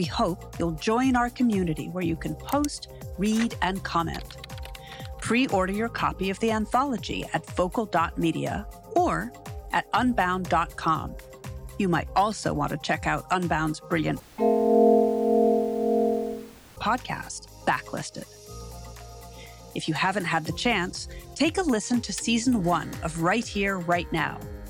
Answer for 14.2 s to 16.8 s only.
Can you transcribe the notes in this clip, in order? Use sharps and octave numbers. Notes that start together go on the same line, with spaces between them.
A3 C4 G#4 A#4 E5 F5